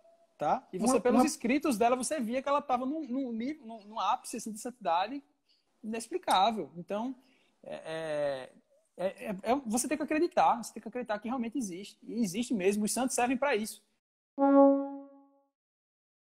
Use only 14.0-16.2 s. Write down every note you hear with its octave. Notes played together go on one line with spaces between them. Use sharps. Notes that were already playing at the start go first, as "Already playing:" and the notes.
C#4